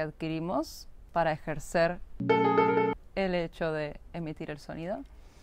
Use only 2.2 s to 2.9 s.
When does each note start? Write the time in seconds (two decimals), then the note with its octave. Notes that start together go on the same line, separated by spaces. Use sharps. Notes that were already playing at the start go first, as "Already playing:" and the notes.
Already playing: B2 F#3 A3 C#4
2.29 A4
2.44 G#4
2.58 A4
2.68 A#4
2.77 A4